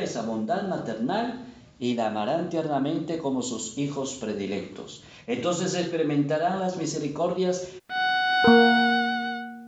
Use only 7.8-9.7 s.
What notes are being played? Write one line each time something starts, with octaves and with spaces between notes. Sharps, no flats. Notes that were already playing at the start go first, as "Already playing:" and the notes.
F#5
A#3 A#4